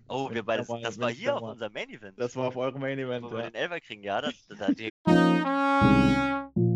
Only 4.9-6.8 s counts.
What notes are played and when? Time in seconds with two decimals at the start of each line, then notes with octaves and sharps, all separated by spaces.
5.07 F3 A#3 C#4 D#4
5.44 C#4
5.81 C2 C3 D#3 G#3
6.56 A#2 F3